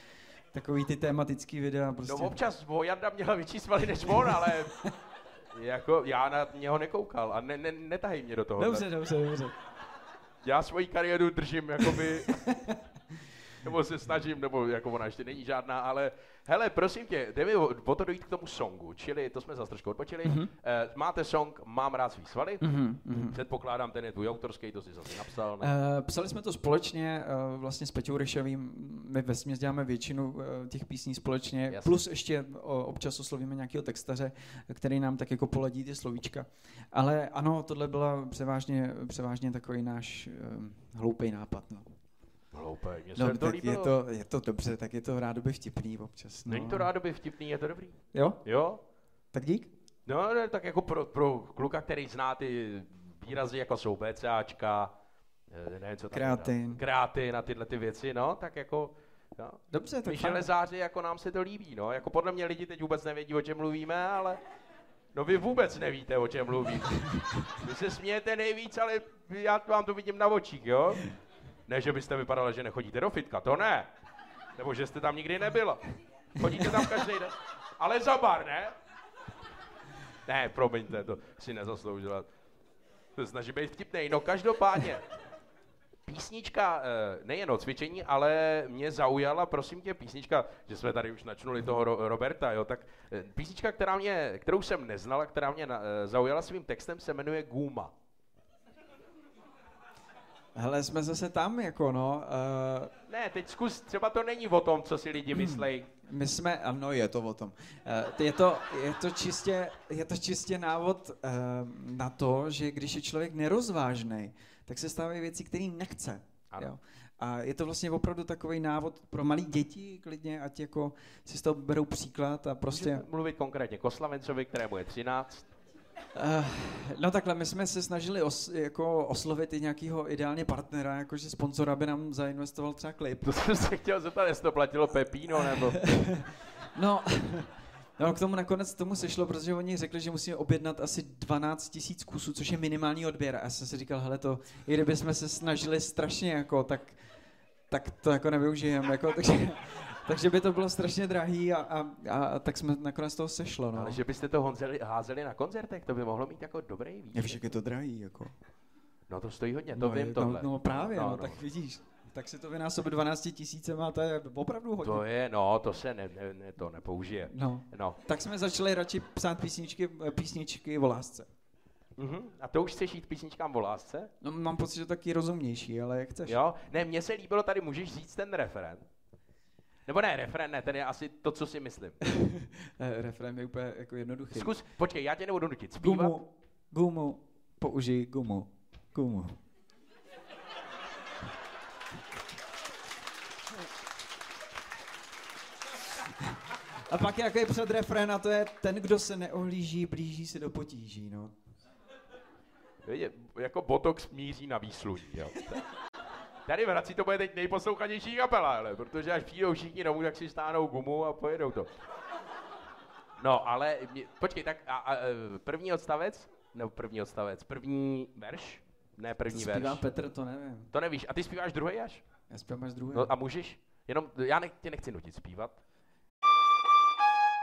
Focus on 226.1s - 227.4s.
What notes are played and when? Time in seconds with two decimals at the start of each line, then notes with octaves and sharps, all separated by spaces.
226.23 D6
226.67 D6
227.00 G#5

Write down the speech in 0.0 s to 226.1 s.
takový ty tematický videa prostě. No občas Vojanda měla větší svaly než on, ale jako já na něho nekoukal a ne, ne, netahy mě do toho. Dobře, dobře, dobře. Já svoji kariéru držím jakoby, nebo se snažím, nebo jako ona ještě není žádná, ale hele, prosím tě, jde mi o, to dojít k tomu songu, čili to jsme zase trošku odpočili. Mhm. Mm-hmm. Eh, máte song Mám rád svý svaly, mm-hmm. předpokládám, ten je tvůj autorský, to jsi zase napsal. Ne? Uh, psali jsme to společně uh, vlastně s Peťou Ryšovým. My ve směs děláme většinu uh, těch písní společně, Jasně. Jasně. plus ještě uh, občas oslovíme nějakého textaře, který nám tak jako poladí ty slovíčka. Ale ano, tohle byla převážně, převážně takový náš uh, hloupý nápad. No. Hloupé, mně se No, to líbilo. je to, je to dobře, tak je to rádoby vtipný občas. No. Není to rádoby vtipný, je to dobrý? Jo? Jo? Tak dík. No, ne, tak jako pro, pro kluka, který zná ty výrazy, jako jsou BCAčka, eh, nevím, co tam Kreatin. dá. Kreatin a tyhle ty věci, no, tak jako, no. Dobře, tak My fajn. železáři, jako nám se to líbí, no, jako podle mě lidi teď vůbec nevědí, o čem mluvíme, ale no vy vůbec nevíte, o čem mluvím. Vy se smějete nejvíc, ale já vám to vidím na očích, jo? Ne, že byste vypadala, že nechodíte do fitka, to ne. Nebo že jste tam nikdy nebyla. Chodíte tam každý den. Ale za bar, ne? Ne, promiňte, to si nezasloužila. To snaží být vtipnej. No každopádně, písnička eh, nejen o cvičení, ale mě zaujala, prosím tě, písnička, že jsme tady už načnuli toho Ro- Roberta, jo, tak eh, písnička, která mě, kterou jsem neznala, která mě eh, zaujala svým textem, se jmenuje Guma. Hele, jsme zase tam, jako no. Uh, Ne, teď zkus, třeba to není o tom, co si lidi myslej. My jsme, ano, je to o tom. Eh, Je to, je to, čistě, je to čistě návod eh, na to, že když je člověk nerozvážný, tak se stávají věci, které nechce. Ano. Jo. A je to vlastně opravdu takový návod pro malé děti, klidně, ať jako si z toho berou příklad a prostě... Můžete mluvit konkrétně Koslavencovi, kterému je 13. Uh, no takhle, my jsme se snažili os, jako oslovit i nějakého ideálně partnera, jakože sponzora, aby nám zainvestoval třeba klip. To jsem se chtěl zeptat, jestli to platilo Pepino, nebo... No, no, k tomu nakonec tomu sešlo, protože oni řekli, že musíme objednat asi 12 tisíc kusů, což je minimální odběr. A já jsem si říkal, hele to, i kdyby jsme se snažili strašně jako, tak, tak to jako nevyužijeme, jako, takže, takže by to bylo strašně drahý a, a, a, tak jsme nakonec toho sešlo, no. Ale že byste to honzeli, házeli na koncertech, to by mohlo mít jako dobrý Je výsledek. však je to drahý, jako. No to stojí hodně, to no, vím je- tohle. No, no právě, no, no, tak vidíš. Tak si to vynásobit 12 tisícema, to je opravdu hodně. To je, no, to se ne, ne, ne, to nepoužije. No. no. Tak jsme začali radši psát písničky, písničky o lásce. Mhm. A to už chceš jít písničkám o lásce? No, mám pocit, že to taky rozumnější, ale jak chceš. Jo? Ne, mně se líbilo, tady můžeš říct ten referen. Nebo ne, referen ne, ten je asi to, co si myslím. Refrén je úplně jako jednoduchý. Zkus, počkej, já tě nebudu nutit zpívat. Gumu, gumu, použij gumu, gumu. A pak jaký předrefrén, a to je ten, kdo se neohlíží, blíží se do potíží, no. Vidě, jako Botox míří na výsluní, jo. Tady v Hradci to bude teď nejposlouchanější kapela, ale, protože až přijdou všichni domů, tak si stáhnou gumu a pojedou to. No, ale, mě, počkej, tak a, a, první odstavec? Nebo první odstavec, první verš? Ne, první verš. Petr, to nevím. To nevíš. A ty zpíváš druhý až? Já zpívám až druhý. No a můžeš? Jenom, já ne, tě nechci nutit zpívat.